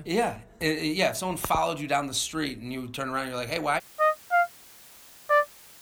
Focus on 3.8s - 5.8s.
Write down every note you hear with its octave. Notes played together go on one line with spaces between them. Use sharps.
D#5
F5
D5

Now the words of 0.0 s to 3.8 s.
Yeah, Uh, yeah. If someone followed you down the street and you turn around, you're like, "Hey, why